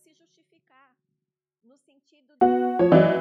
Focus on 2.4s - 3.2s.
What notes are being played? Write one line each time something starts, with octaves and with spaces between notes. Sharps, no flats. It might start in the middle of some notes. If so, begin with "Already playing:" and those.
B3 F#4
F3 C#5
E3 F#3 D5 D#5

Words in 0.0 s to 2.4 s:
se justificar no sentido